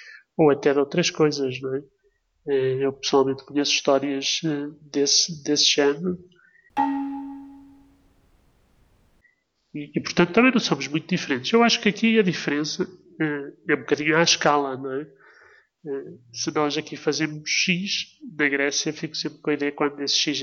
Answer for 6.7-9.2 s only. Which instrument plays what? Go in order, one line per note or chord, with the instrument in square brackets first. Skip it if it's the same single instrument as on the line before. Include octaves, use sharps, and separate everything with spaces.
[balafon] C#4 G#5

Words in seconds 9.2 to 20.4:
e, e, portanto, também não somos muito diferentes. Eu acho que aqui a diferença é um bocadinho à escala, não é? Se nós aqui fazemos X, na Grécia fico sempre com a ideia quando esse X